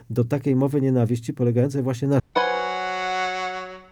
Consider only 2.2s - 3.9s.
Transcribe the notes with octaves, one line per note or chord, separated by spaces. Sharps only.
F#3 B4 C5 F#5 G#5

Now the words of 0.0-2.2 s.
do takiej mowy nienawiści polegającej właśnie na